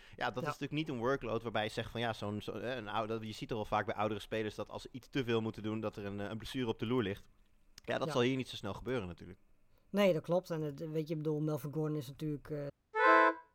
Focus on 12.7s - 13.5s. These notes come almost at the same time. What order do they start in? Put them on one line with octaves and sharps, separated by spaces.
A4 B4 C5 E4